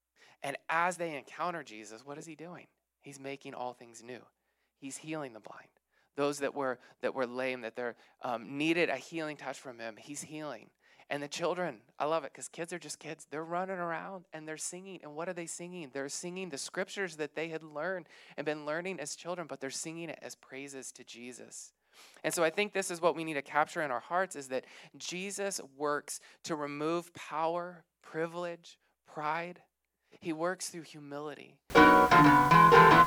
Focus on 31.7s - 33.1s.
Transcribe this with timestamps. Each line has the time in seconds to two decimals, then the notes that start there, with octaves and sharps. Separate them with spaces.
31.75 F#3 B3 D#4 F#4 A#4 C#5
32.11 D3 D#3 F3 F#3 A#3
32.24 C#3 A3 B3
32.51 E3 G#3
32.72 E3 F3 G#3 G4 A4 A#4
32.91 F#2 A#2 E3 B3 E4 F4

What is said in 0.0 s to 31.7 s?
And as they encounter Jesus, what is he doing? He's making all things new. He's healing the blind. Those that were that were lame, that they um, needed a healing touch from him, he's healing. And the children, I love it because kids are just kids. They're running around and they're singing. And what are they singing? They're singing the scriptures that they had learned and been learning as children, but they're singing it as praises to Jesus. And so I think this is what we need to capture in our hearts is that Jesus works to remove power, privilege, pride. He works through humility.